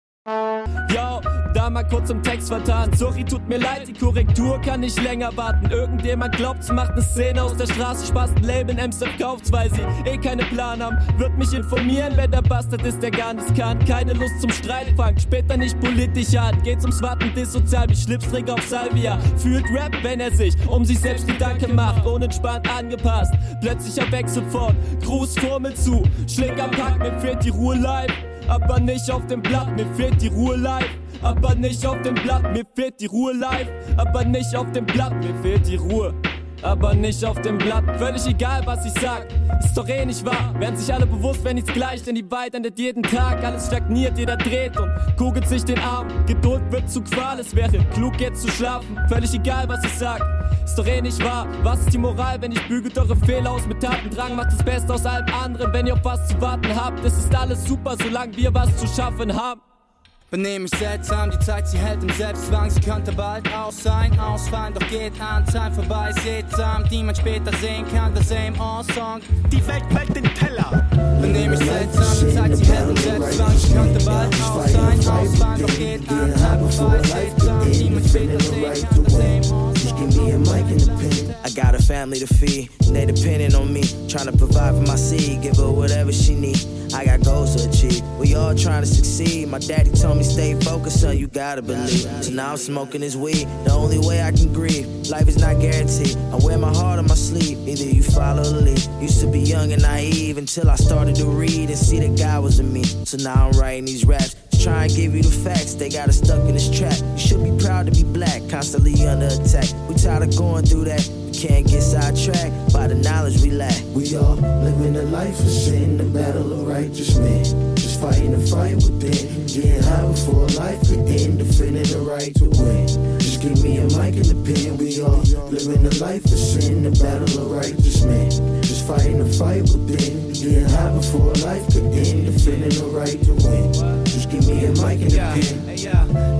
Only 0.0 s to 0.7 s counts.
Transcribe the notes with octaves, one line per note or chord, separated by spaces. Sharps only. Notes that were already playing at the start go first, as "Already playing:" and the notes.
A3